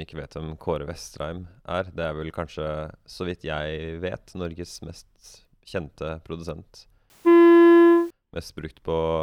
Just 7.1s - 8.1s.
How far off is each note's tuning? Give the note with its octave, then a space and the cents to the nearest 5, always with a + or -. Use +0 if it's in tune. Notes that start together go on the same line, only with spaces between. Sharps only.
F4 -45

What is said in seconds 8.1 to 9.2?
Mest brukt på